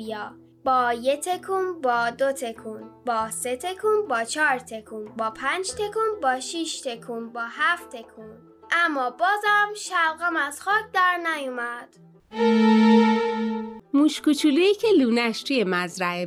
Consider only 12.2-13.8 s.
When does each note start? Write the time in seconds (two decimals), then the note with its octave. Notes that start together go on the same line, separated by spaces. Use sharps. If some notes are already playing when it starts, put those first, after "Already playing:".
12.33 A3 A4 A#4